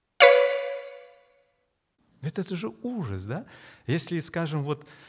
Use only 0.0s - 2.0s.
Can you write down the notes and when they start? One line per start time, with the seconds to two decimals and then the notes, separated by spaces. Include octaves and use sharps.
0.20 B4 C#5 F5